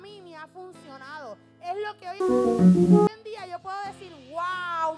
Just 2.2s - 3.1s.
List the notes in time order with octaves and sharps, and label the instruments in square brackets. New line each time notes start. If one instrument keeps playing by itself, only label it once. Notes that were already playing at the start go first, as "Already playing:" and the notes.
Already playing: [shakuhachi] F#4
[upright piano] B3
A#3
F#3
F3
F#3
[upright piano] F3 [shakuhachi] G#4